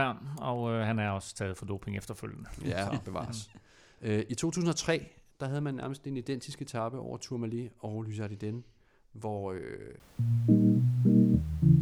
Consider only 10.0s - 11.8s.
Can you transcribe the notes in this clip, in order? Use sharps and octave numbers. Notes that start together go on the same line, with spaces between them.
A#2
G3 A#3 D#4
B2
G3 A#3 D#4
D#2
C#3 E3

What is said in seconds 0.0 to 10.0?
ja, og øh, han er også taget for doping efterfølgende. Ja, bevares. Øh, I 2003, der havde man nærmest en identisk etape over Tourmalet og Lysardiden, hvor, øh,